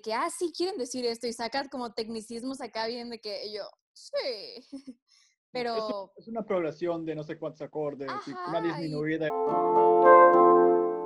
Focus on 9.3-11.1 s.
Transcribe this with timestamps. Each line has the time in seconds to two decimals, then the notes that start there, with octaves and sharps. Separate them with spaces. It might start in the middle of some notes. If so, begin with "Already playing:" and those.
Already playing: C4 A4 F5
9.47 F3 A3 D4
9.75 D4 A4 F5
10.04 D4 A4 C5 F5
10.33 F3 C4 F4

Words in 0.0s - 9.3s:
que, ah, sí, quieren decir esto y sacan como tecnicismos acá bien de que yo, sí. Pero... Es, una progresión de no sé cuántos acordes, y una disminuida